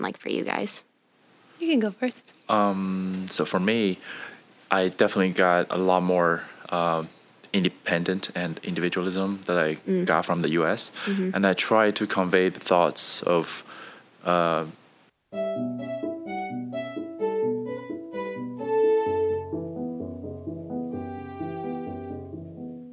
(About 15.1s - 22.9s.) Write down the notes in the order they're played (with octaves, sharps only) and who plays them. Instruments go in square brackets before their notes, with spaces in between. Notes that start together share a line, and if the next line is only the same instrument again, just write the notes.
[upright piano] G3 [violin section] E5
[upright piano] B2
[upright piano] C#4 [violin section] E5
[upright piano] E4
[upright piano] G3 [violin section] F#5
[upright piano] B2
[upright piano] C#4 [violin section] E5
[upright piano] E4
[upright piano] G3 [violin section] A4
[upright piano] B2
[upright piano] C#4 [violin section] B4
[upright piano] E4
[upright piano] G3 [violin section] B4
[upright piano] B2
[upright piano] C#4 [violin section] A4
[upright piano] E4
F#2
F#1
E3
B3
F#2
F#1
E3
B3
[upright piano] F#2 [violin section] G4
[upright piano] F#1
E3
B3
F#2
F#1
E3
B3